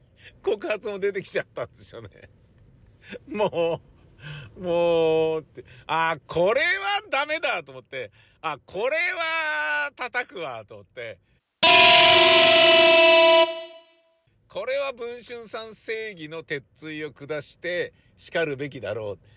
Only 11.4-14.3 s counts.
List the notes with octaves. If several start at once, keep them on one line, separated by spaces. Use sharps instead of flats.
E4 F4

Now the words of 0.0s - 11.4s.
告発も出てきちゃったんですよね。もう、もう、って、あ、これはダメだと思って、あ、これは叩くわと思って、